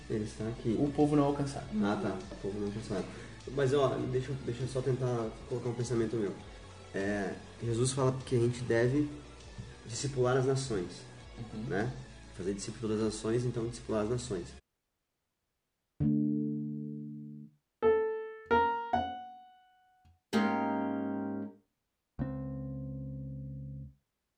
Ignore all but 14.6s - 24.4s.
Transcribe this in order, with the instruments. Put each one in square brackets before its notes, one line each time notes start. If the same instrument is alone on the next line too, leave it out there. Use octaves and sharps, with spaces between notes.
[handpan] D3 A3
[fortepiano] A4
A#4
F#5
[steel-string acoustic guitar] G#2 G#3 A#3 C#4 G4 F5
[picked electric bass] C#2 C4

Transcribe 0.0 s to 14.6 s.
Ele está aqui. o povo não alcançado. Ah, tá. O povo não sabe. Mas, ó, deixa, eu- deixa eu só tentar colocar um pensamento meu. É, Jesus fala que a gente deve discipular as nações, né? Fazer discípulo das nações, então discipular as nações.